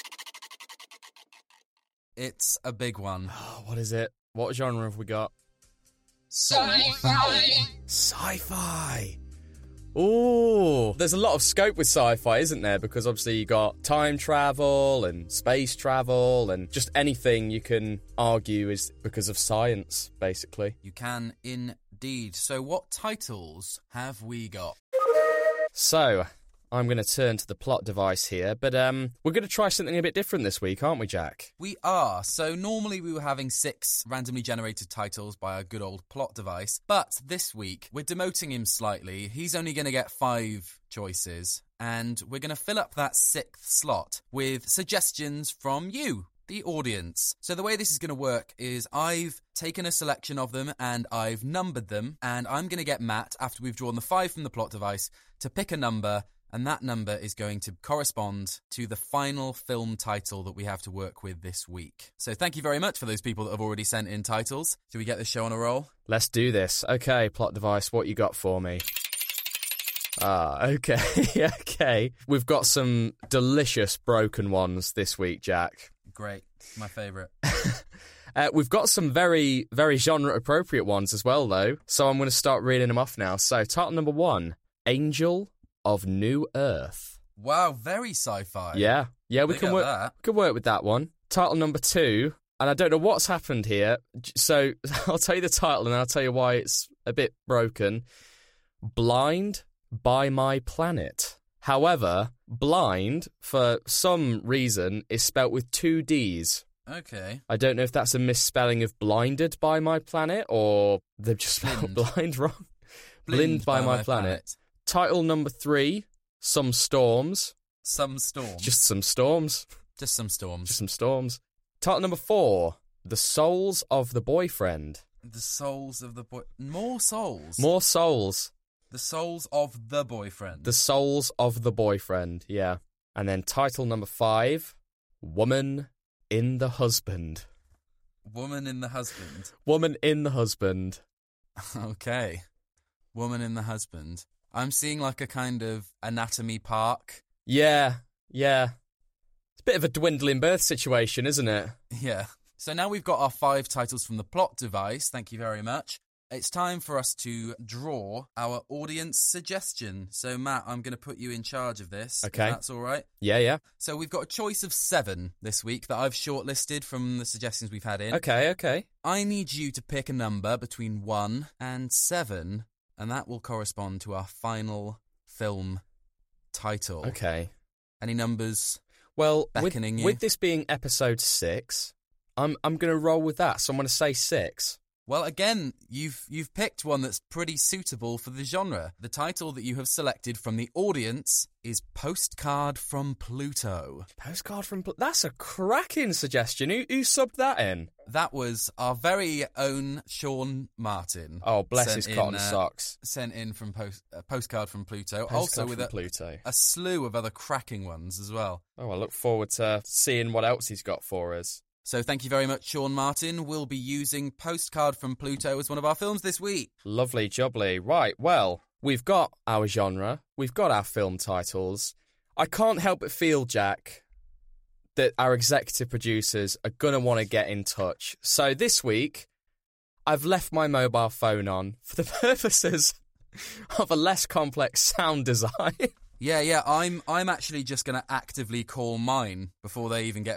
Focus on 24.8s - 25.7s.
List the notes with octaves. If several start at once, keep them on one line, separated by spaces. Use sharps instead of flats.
C5
D#6
A#4
D#5